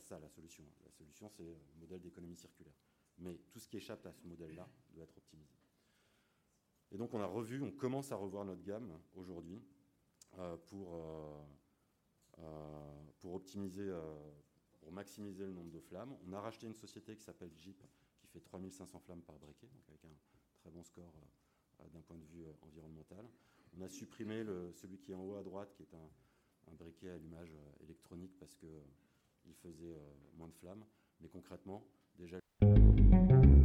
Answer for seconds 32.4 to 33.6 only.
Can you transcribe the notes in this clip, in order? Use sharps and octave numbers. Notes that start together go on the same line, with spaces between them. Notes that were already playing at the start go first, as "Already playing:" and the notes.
G#2
G#1
G1
F#3
C3
C#2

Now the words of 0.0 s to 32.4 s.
ça la solution. La solution, c'est le modèle d'économie circulaire. Mais tout ce qui échappe à ce modèle-là doit être optimisé. Et donc on a revu, on commence à revoir notre gamme aujourd'hui euh, pour, pour optimiser, pour maximiser le nombre de flammes. On a racheté une société qui s'appelle Jeep, qui fait 3500 flammes par briquet, donc avec un très bon score euh, d'un point de vue euh, environnemental. On a supprimé celui qui est en haut à droite, qui est un, briquet à allumage euh, électronique parce qu'il faisait moins de flammes. Mais concrètement, déjà